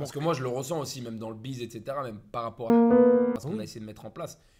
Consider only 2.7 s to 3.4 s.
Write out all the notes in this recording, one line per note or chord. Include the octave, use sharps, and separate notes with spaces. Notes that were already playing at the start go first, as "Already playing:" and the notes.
Already playing: A#3
B3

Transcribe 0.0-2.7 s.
Parce que moi, je le ressens aussi, même dans le biz, etc., même par rapport